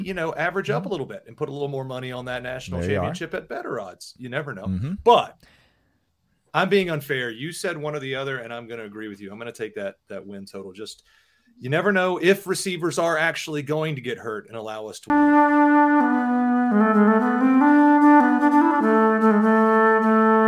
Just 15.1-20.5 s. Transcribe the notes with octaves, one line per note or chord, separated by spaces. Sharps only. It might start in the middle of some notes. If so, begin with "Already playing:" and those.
Already playing: D4
B3
G#3
A3
G#3
A3
B3
C4
D4
D4
B3
D4
D4
E4
D4
A3
A3
G#3
A3
A3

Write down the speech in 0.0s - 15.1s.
you know average up mm-hmm. a little bit and put a little more money on that national there championship at better odds. You never know. Mm-hmm. But I'm being unfair. You said one or the other, and I'm going to agree with you. I'm going to take that that win total. Just you never know if receivers are actually going to get hurt and allow us to